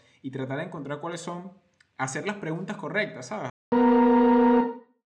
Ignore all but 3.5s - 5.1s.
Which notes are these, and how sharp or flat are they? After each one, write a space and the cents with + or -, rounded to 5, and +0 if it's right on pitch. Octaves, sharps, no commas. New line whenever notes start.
B3 +0 A#4 +0